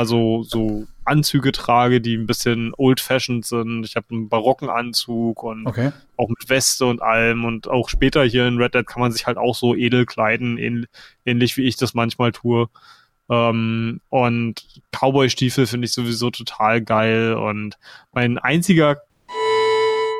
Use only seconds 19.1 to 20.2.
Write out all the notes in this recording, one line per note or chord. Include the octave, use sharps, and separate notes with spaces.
A4 B5